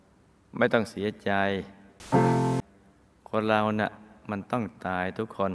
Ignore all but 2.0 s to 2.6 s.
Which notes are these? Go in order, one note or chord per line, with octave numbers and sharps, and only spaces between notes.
C3 F3 A3